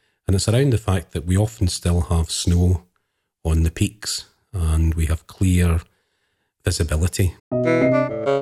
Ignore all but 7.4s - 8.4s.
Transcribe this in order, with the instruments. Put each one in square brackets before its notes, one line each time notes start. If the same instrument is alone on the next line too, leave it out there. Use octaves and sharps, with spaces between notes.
[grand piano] B2 D#5
[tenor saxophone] E3
[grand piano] C3 D#5 C7
[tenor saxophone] D4
[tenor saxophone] A2 [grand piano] D5
[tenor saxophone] C#3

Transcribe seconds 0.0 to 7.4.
And it's around the fact that we often still have snow on the peaks and we have clear visibility.